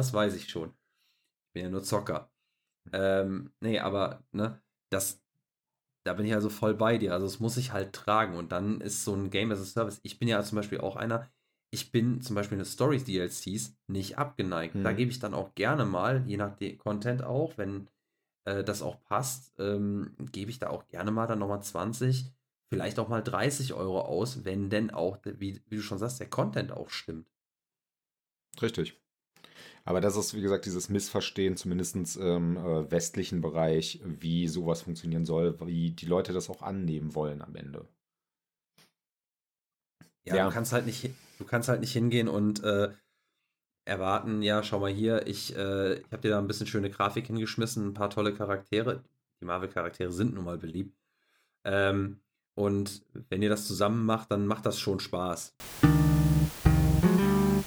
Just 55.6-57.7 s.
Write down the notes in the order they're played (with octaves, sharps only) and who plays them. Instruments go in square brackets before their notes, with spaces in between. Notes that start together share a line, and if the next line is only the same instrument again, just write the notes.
[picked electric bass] C#2 D#3 D4
C2 F2 D#3
F3 F#3 G#3
D2 G3